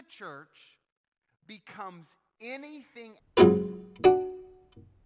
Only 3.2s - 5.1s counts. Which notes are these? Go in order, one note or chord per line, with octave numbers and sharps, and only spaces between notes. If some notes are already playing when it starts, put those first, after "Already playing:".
C#2 G#2 F#3 C4 F4 B4
D4 F#4